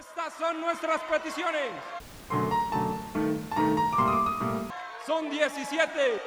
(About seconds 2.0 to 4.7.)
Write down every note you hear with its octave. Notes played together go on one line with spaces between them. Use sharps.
F#2 D3 F#3 A3 C6
A#5
F#2 D3 F#3 A3 A5
G2 D#3 A3
A5
G2 D#3 A3 A#5
A#5
D6
A2 G3 A#3 C6
D#6
D6
D#6
A2 G3 A#3